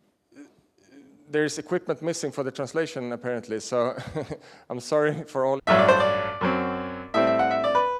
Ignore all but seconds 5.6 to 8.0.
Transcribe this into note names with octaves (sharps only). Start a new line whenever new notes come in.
A1 G2 F#3 E5
D5
C5
D5
F#2 F#3 C4
A2 G3 C4 E5
E5
F#5
E5
D5
B4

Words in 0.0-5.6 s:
there is equipment missing for the translation apparently, so I'm sorry for all